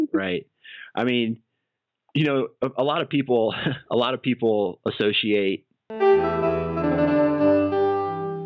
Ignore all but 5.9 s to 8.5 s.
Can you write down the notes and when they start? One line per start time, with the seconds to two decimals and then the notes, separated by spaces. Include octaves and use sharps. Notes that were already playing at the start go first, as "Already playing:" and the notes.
Already playing: A3
6.01 G4
6.11 E2
6.22 E4
6.43 E2 E4
6.75 D3 E4
6.83 D4
6.90 C4
6.97 D4
7.07 G3 D4
7.39 G2 D4
7.72 G2 G4
8.04 E3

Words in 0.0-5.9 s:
right. I mean, you know, a, a lot of people, a lot of people associate